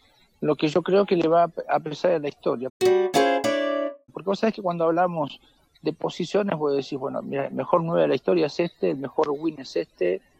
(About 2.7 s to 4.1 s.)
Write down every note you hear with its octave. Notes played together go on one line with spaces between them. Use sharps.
G3 F#4
C#4 E4 F4 G#4 A#4 C5
D4 E4 C#5 D5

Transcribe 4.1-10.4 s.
Porque vos sabés que cuando hablamos de posiciones, voy a decir, bueno, mira, el mejor 9 de la historia es este, el mejor win es este,